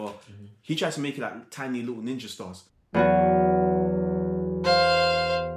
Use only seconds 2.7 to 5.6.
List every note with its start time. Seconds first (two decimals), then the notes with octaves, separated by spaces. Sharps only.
2.94 E2 F#3 B3 F#4
4.64 C5 F5